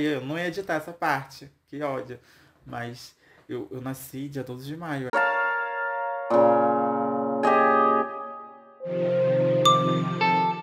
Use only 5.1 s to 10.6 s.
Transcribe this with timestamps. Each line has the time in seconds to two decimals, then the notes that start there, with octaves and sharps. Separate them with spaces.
5.13 A#4 C#5 F5 A5
6.30 A#2 C#3
7.43 G4 G#4 D#5 G#5
8.82 C3 D#3 F3 C5
9.65 D6
10.21 A4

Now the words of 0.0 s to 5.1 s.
eu não ia editar essa parte. Que ódio. Mas eu, eu nasci dia 12 de maio,